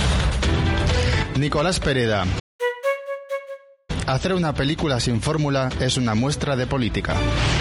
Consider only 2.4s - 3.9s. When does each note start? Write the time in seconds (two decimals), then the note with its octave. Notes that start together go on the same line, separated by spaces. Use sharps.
2.60 B4
2.84 C#5
3.06 C#5
3.30 C#5
3.48 C#5